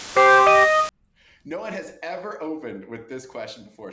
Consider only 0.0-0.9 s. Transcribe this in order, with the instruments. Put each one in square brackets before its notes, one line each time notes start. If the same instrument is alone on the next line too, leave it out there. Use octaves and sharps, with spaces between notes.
[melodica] G4 [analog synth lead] C5
[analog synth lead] D#5